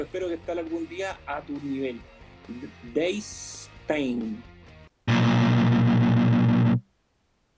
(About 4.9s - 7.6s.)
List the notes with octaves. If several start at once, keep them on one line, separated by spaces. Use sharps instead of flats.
B1 A#2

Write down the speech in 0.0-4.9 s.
Espero que estés algún día a tu nivel. Days Pain.